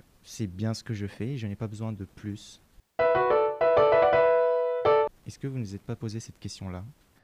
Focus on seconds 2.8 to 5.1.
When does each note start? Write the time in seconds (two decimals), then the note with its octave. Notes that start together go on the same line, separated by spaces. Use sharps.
2.99 B4 E5
3.15 F#4 B4
3.30 A4 D5
3.61 B4 E5
3.77 A4 D5
3.92 B4 E5
4.02 D5 F#5
4.13 B4 E5
4.85 A4 D5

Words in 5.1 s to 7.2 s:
Est-ce que vous ne vous êtes pas posé cette question-là?